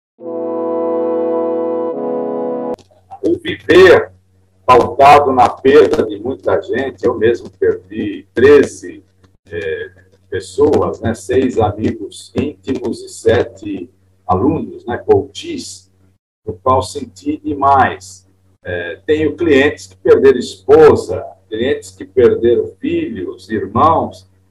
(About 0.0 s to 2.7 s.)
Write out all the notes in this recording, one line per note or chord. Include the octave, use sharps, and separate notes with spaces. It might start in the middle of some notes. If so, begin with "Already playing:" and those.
B2 A3 E4 B4
C#3 E3 G#3 B3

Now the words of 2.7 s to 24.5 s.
o viver pautado na perda de muita gente, eu mesmo perdi 13 é, pessoas, né, seis amigos íntimos e sete alunos, né, coaches, no qual senti demais. É, tenho clientes que perderam esposa, clientes que perderam filhos, irmãos,